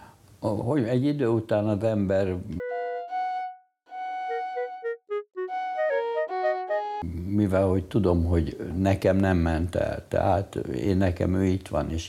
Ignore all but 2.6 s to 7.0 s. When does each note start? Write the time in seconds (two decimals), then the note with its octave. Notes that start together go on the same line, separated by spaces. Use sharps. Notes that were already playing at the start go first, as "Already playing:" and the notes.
Already playing: B4
2.70 F5
3.10 F#5
3.90 F#5
4.30 A#4
4.56 B4
4.84 A#4
5.11 G#4
5.37 F#4
5.50 F#5
5.77 D#5
5.90 A#4 C#5
6.16 D#5
6.29 F#4
6.44 D#5
6.70 G#4 D#5